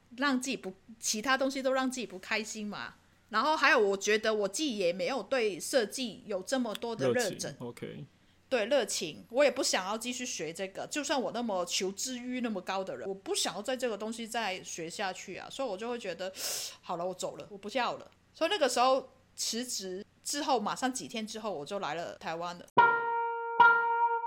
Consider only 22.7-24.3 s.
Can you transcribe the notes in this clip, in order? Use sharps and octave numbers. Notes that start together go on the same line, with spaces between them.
A#4
A#4